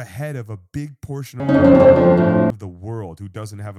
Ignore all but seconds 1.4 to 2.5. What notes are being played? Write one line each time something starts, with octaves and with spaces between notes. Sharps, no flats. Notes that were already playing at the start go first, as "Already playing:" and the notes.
Already playing: C#3
C#4 D#4
F2
C4 D4
F2 C4 C#4 D4
F3
A2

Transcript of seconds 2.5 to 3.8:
of the world who doesn't have